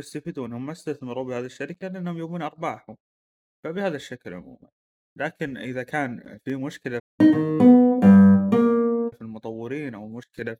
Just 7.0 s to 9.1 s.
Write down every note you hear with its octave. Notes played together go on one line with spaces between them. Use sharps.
D#4
D#3
B3
G2
A#3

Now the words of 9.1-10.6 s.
في المطورين أو مشكلة